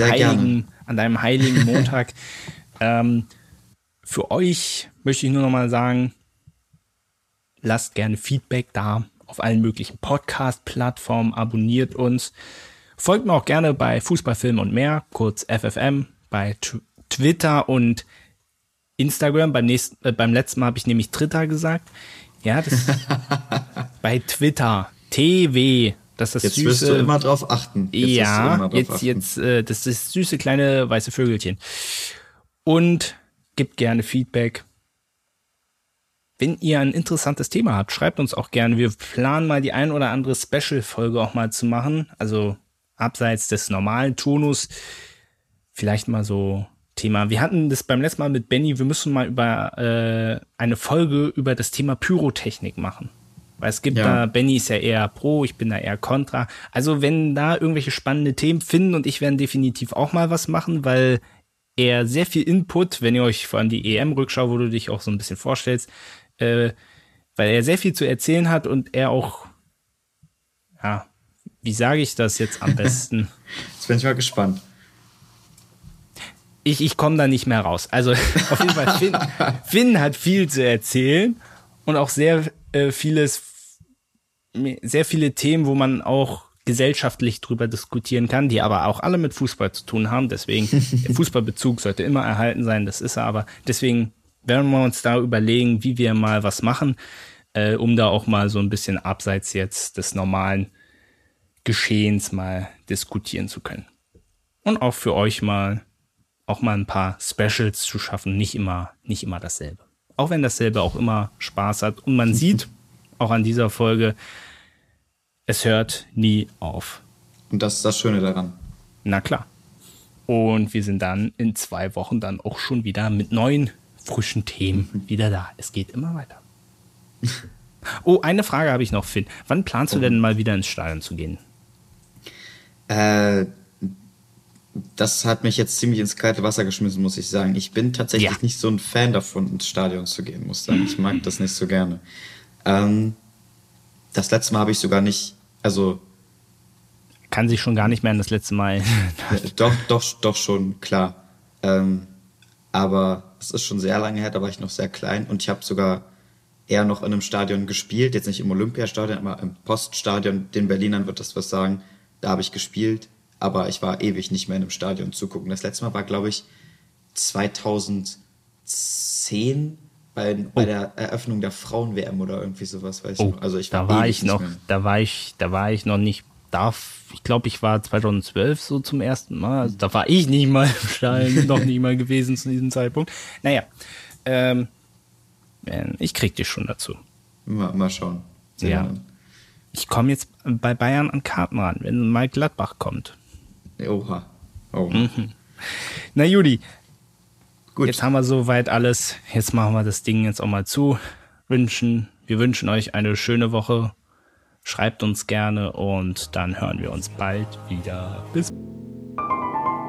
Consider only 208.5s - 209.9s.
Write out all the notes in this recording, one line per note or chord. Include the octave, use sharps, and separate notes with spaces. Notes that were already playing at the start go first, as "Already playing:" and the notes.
Already playing: E2 B2 A3 C4
D6
C6
B5
A5
C6